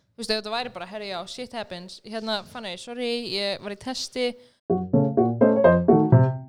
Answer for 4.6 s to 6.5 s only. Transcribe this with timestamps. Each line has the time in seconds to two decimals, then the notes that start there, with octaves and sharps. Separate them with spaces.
4.70 F#2 F#4
4.93 C#3 A3 C#4 A4
5.17 A#2 F#4
5.41 A3 C#4 C5 D#5
5.56 C#5
5.64 F2 C5 D#5
5.88 D#3 A3 F#4
6.12 C3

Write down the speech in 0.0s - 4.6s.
þú veist, ef þetta væri bara, herri já, shit happens. Hérna, fann ég, sorry, ég var í testi